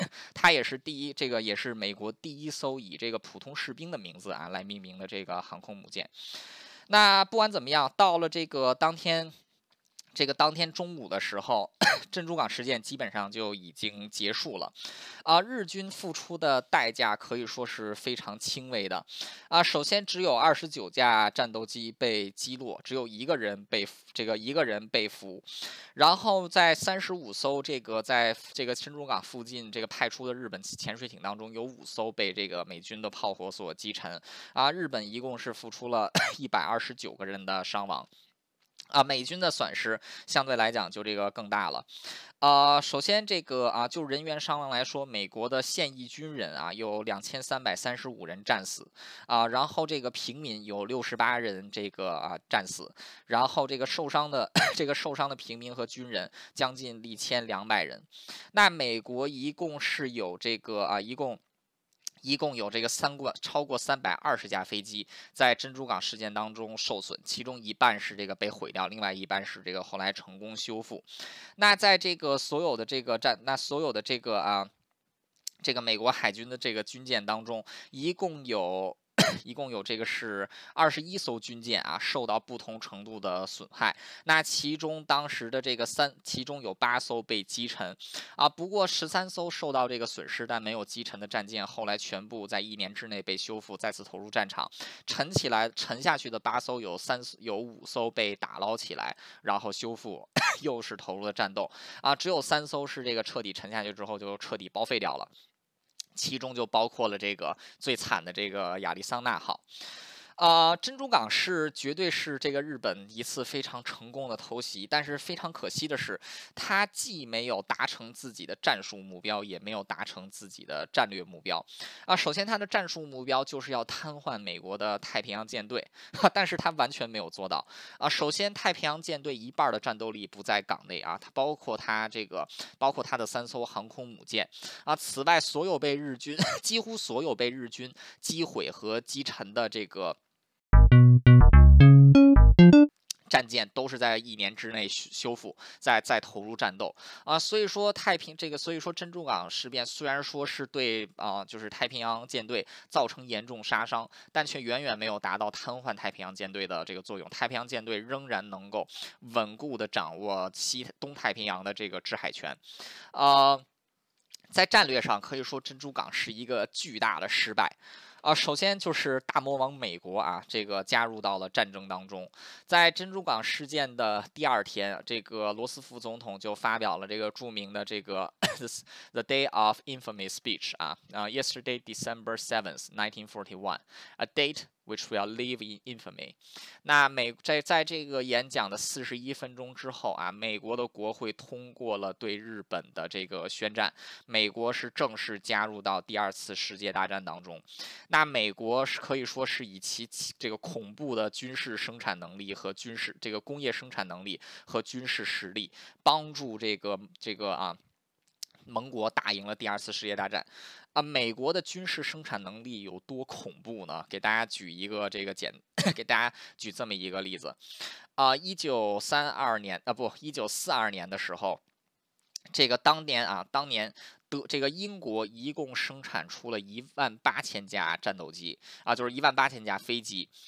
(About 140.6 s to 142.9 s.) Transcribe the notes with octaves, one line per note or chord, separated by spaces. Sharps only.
G#1
B2
B2
D#1
C#2
C#3
C#4
G#1
F3
D4